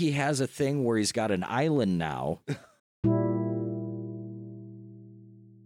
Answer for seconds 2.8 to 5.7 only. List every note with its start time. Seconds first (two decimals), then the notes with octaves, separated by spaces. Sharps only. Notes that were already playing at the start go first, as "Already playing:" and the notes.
3.04 A#2 G3 E4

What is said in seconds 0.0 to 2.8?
he has a thing where he's got an island now.